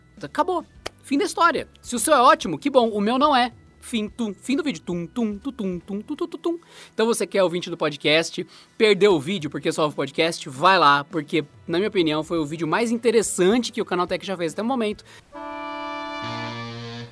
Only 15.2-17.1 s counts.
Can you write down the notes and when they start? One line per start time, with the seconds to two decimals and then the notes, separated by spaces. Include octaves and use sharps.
15.34 D4 E4 D5
16.23 A#2